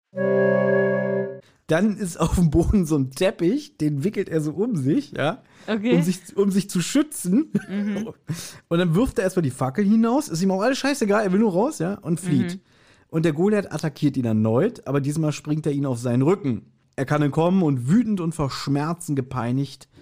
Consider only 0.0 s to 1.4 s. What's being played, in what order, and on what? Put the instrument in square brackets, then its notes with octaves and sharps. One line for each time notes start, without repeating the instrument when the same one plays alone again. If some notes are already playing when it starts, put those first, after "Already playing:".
[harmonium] C3 G3 [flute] C#5